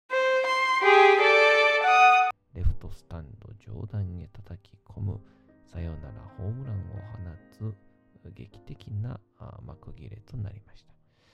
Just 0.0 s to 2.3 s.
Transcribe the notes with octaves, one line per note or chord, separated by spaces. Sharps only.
C5
C6
G4 G#4
A4 D5
F#5 D#6